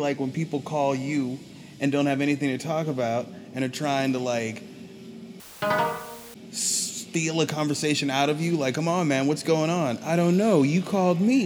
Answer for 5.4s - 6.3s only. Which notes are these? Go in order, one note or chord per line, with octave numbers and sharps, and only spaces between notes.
G#3
B3
A#3